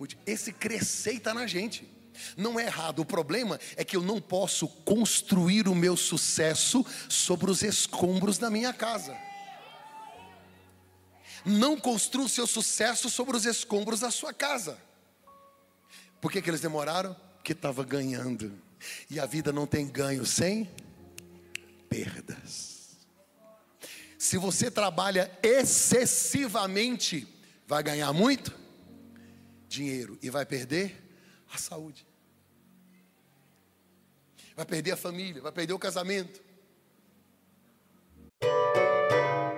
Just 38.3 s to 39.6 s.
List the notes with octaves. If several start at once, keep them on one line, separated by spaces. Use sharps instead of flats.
D3 A4 B4 D5
F#3 F#4
C#3 D#4 B4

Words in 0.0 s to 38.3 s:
Esse crescer está na gente. Não é errado. O problema é que eu não posso construir o meu sucesso sobre os escombros da minha casa. Não construa o seu sucesso sobre os escombros da sua casa. Por que, que eles demoraram? Porque estava ganhando. E a vida não tem ganho sem perdas. Se você trabalha excessivamente, vai ganhar muito dinheiro e vai perder a saúde. Vai perder a família, vai perder o casamento.